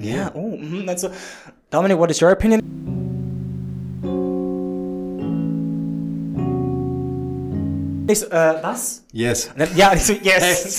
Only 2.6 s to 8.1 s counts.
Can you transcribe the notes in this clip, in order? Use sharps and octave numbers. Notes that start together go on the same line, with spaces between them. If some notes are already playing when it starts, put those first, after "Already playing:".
Already playing: D#3 F#3 C4 E4
E2 C3 F#3
F#3 C#4 F#4 C5
G#2 E3 A3 C#4 G#4
E2 C3 F#3 C#4 F#4
F#2 D#3 G#3 C#4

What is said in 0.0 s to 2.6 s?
Yeah, Yeah. oh, mm. Dann so, Dominic, what is your opinion?